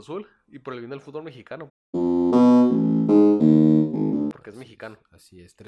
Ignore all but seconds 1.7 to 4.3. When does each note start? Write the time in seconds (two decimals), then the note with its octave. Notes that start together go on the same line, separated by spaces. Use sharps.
1.94 F2
2.32 B2
2.70 A1
3.08 G#2
3.40 D#2
3.93 G#1
4.12 D2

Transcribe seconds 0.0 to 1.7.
Azul y por el bien del fútbol mexicano,